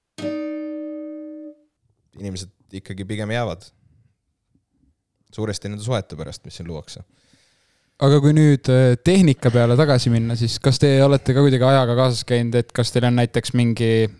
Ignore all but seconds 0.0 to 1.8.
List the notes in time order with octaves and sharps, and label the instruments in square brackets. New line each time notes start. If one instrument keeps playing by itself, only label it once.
[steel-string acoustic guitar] D#4 D5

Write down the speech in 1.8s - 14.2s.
inimesed ikkagi pigem jäävad. suuresti nende suhete pärast, mis siin luuakse. Aga kui nüüd äh, tehnika peale tagasi minna, siis kas te olete ka kuidagi ajaga kaasas käinud, et kas teil on näiteks mingi